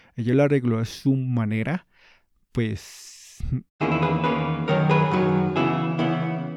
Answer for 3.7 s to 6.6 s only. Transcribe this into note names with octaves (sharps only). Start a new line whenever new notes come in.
E2 D#3 A#3 C#4 E4 G#4
E4
G#4 B4
E2 D#3 A#3 C#4 G#4 B4
F#2 D#3 F#3 A#4 C#5
G#4 B4
F#2 D#3 F#3
C#3 E3 B3 E4 G#4
C#3 E3 B3 E4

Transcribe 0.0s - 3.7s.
Ella lo arregló a su manera, pues